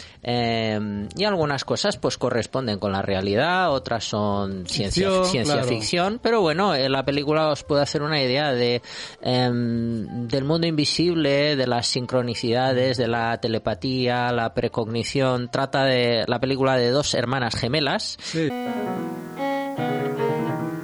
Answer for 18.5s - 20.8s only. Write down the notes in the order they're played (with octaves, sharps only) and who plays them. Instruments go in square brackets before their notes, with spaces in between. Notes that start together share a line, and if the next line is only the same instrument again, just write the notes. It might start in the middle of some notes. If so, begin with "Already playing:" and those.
Already playing: [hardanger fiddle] B3
[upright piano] A#3
G#3
F#3
E3
[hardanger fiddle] C#4
[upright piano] D#3 [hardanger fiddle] B3
[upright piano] C#3
C#3
[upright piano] C#3 [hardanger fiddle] A#3
[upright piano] D#3
E3
D#3
E3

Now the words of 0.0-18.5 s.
Eh, y algunas cosas pues corresponden con la realidad, otras son ciencia, Ficción, ciencia claro. ficción, pero bueno, en la película os puede hacer una idea de em, del mundo invisible, de las sincronicidades, de la telepatía, la precognición. Trata de la película de dos hermanas gemelas Sí.